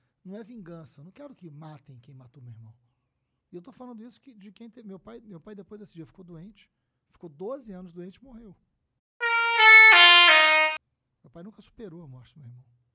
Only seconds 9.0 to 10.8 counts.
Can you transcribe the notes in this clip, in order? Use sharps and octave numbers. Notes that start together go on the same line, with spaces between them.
A#4
A4
F4
D#4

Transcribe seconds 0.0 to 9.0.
não é vingança. Não quero que matem quem matou meu irmão. E eu estou falando isso que, de quem teve. Meu pai, meu pai, depois desse dia, ficou doente. Ficou 12 anos doente e morreu.